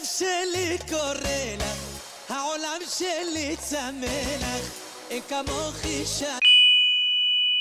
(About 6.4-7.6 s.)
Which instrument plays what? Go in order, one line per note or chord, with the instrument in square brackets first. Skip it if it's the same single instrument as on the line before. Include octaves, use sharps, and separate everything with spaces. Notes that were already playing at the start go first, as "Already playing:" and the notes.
[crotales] D#7 F#7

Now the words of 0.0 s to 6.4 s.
שלי קורא לך, העולם שלי צמא לך, אין כמוך אישה